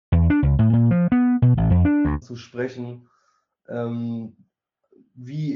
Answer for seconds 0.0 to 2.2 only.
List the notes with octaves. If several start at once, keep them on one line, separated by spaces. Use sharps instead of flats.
E2
D4
C#2
A2
A#2
F3
B3
B2
A1
F2
D4
D2